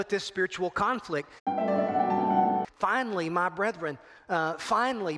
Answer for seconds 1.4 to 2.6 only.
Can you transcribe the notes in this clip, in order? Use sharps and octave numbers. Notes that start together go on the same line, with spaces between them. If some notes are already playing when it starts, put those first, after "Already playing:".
G2 G5
E5
A3
D5
G2 E5
G2 F#5
G5
F#3
A5
G2 G5
G2 F#5
A3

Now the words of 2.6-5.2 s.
Finally, my brethren, uh, finally,